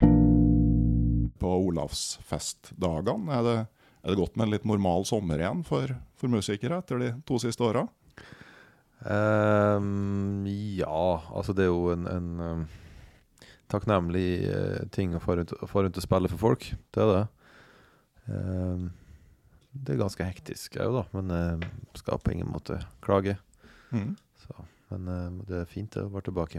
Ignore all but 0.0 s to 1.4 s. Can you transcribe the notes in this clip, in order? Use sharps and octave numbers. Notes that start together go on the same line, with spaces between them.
A#1 E3 A#3 D4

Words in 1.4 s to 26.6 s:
på Olavsfestdagene. Er, det, er det godt med en litt normal sommer igjen for, for musikere etter de to siste åra? Um, ja, altså det er jo en, en um, takknemlig uh, ting å få rundt, rundt og spille for folk. Det er det. Um, det er ganske hektisk òg, da. Men uh, skal på ingen måte klage. Mm. Så, men uh, det er fint å være tilbake